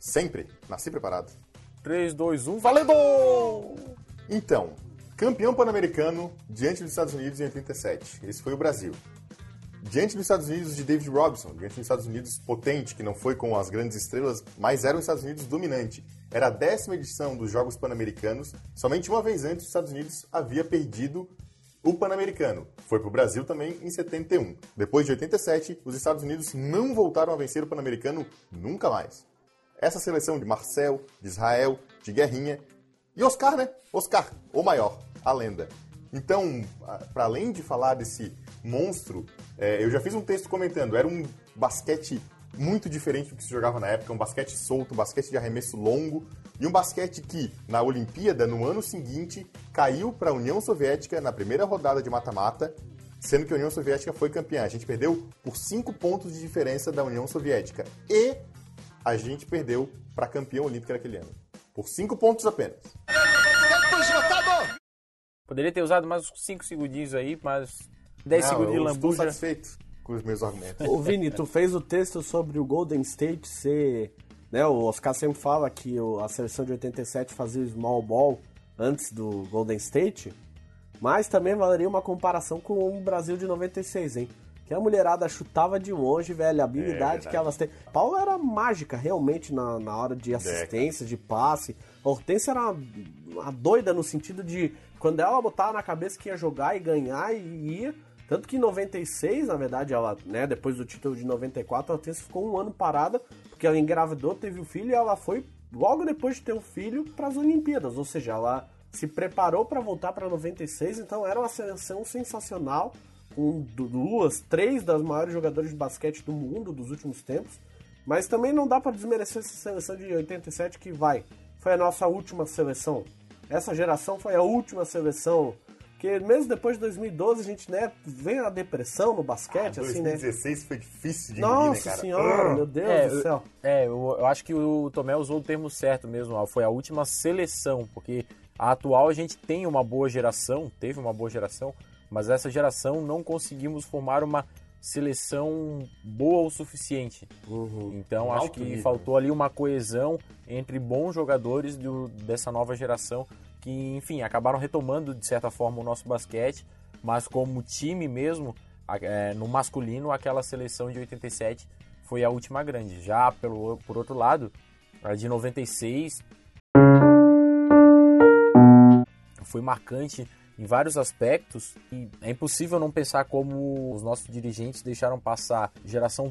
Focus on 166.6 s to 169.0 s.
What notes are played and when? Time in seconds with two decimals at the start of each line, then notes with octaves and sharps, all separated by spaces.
166.75 C#3
167.01 D4
167.70 D4
168.20 A#4
168.55 B2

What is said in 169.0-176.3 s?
foi marcante em vários aspectos e é impossível não pensar como os nossos dirigentes deixaram passar geração